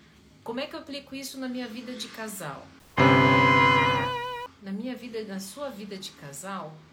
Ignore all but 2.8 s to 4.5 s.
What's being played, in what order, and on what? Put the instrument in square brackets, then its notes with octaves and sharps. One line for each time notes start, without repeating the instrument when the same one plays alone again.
[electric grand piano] G1 C3 C#4 [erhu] B4 [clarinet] C6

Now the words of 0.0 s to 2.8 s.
como é que eu aplico isso na minha vida de casal?